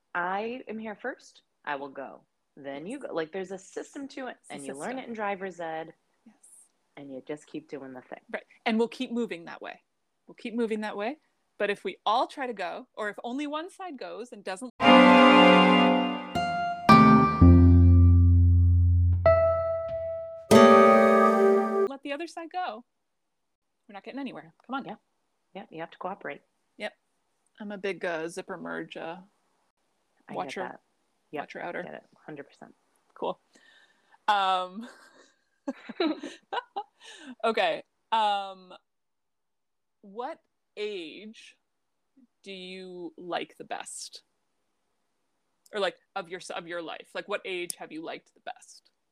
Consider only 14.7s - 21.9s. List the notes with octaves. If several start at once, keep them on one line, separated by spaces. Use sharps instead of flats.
F#3 B3 D4 G#4 C5 F5
F5
D#2 C3 A3 G4
F2
E5
G3 A3 A#3 G4 C#5 D#6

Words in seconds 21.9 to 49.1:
let the other side go, we're not getting anywhere. Come on. Yeah. Yeah, you have to cooperate. Yep. I'm a big uh, zipper merge uh, I Watcher. get that. Yep, watcher outer. Get it. Hundred percent. Cool. Um, okay. Um, what age do you like the best? Or like of your of your life? Like what age have you liked the best?